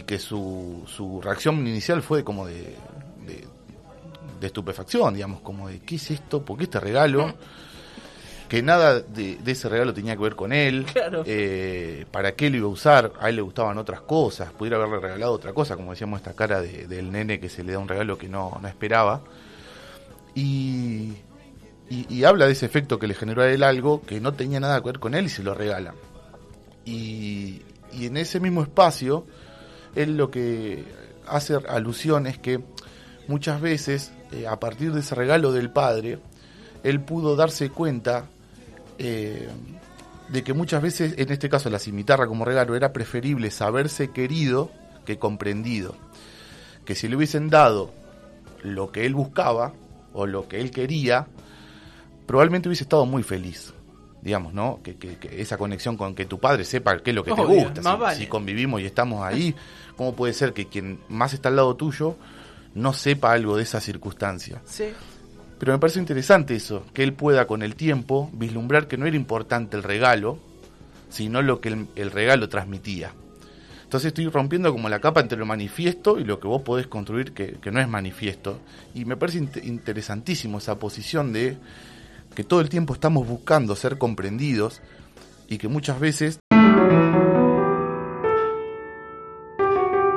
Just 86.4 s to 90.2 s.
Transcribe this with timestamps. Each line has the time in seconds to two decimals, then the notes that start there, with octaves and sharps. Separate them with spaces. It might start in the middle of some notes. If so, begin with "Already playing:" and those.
86.51 A3
86.63 G3
86.77 F#3
86.90 E3
87.13 F#3
87.35 B3
87.57 G4
88.24 A4
89.59 G4
89.76 F#4
89.93 G4